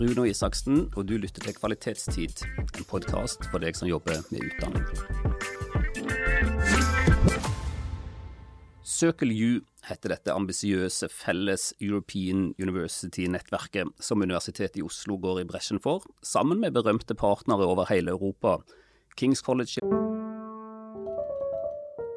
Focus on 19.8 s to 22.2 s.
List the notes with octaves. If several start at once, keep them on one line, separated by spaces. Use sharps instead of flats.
G3
A3
G4
E5
D5
C#5
C#5
E5
D5
A#4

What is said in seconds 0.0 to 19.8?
Runo Isaksen, og du lytter til Kvalitetstid, en podkast for deg som jobber med utdanning. Circle U heter dette ambisiøse felles European University-nettverket som Universitetet i Oslo går i bresjen for, sammen med berømte partnere over hele Europa. Kings College